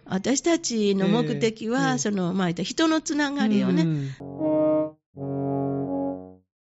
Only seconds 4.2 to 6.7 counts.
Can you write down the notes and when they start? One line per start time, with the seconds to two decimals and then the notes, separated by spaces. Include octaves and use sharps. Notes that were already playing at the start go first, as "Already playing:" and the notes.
Already playing: F#2 C#3
4.40 D#3 D#4
5.15 F#2 C#3
5.88 C#3 C#4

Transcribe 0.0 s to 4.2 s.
私たちの目的は、ええ。そのまあ、人のつながりをね、うん。